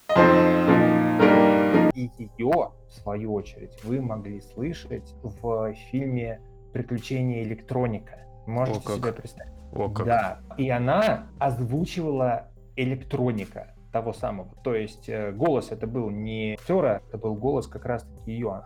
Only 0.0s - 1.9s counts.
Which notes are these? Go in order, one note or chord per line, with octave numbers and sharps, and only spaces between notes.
D#5
F2 F3 C4 D#4 C5
A#2 F3 D#4
G2 G3 A#3 D#4 A#4
F3 A#3 D#4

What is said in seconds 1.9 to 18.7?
И ее, в свою очередь, вы могли слышать в фильме «Приключения электроника». Можете О, как. себе представить? О, как. Да. И она озвучивала электроника того самого. То есть э, голос это был не актера, это был голос как раз-таки ее.